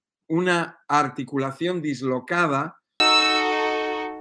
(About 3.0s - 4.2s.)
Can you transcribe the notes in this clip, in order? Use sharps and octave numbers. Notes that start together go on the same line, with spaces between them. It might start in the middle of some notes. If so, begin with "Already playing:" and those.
Already playing: D#4 F#4 A4 E6